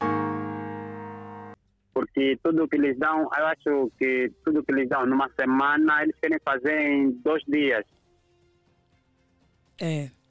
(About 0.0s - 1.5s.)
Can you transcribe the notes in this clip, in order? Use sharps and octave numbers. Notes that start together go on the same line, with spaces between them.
G#2 D#3 A#3 G#5 C#6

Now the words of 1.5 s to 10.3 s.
Porque tudo que lhes dão, eu acho que tudo que lhes dão numa semana, eles querem fazer em dois dias. É,